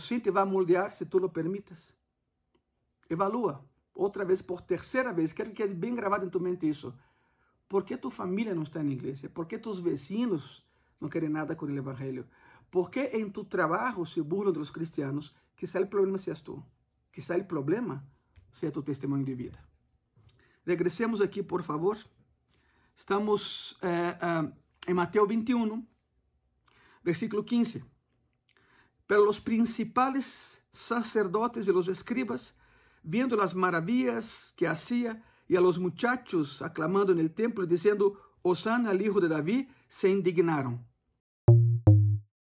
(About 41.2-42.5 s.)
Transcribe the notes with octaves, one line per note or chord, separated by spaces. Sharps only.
A#2
G#2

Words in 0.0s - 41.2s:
sí te va a moldear si tú lo permites. Evalúa, outra vez, por terceira vez, quero que quede bem gravado em tu mente isso. Por que tu família não está na igreja? Por que tus vecinos não querem nada com o evangelho? Por que em tu trabalho se burlam dos cristianos? Quizá o problema seas tu. Quizá o problema seja tu testemunho de vida. Regressemos aqui, por favor. Estamos eh, eh, em Mateus 21, versículo 15. Pero los principales sacerdotes y los escribas, viendo las maravillas que hacía y a los muchachos aclamando el templo diciendo, Osana al hijo de David, se indignaron.